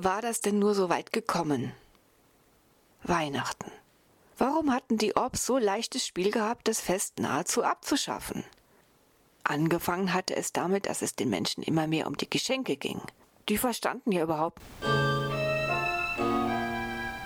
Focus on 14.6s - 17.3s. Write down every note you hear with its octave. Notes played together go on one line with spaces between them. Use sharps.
E2 C#3 A3 D6 G6
D#5 E6
F4 F5 A5
A#2 C#4 F5 F#5 B5 D#6
E4 F5 G5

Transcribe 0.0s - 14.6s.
war das denn nur so weit gekommen? Weihnachten. Warum hatten die Orbs so leichtes Spiel gehabt, das Fest nahezu abzuschaffen? Angefangen hatte es damit, dass es den Menschen immer mehr um die Geschenke ging. Die verstanden ja überhaupt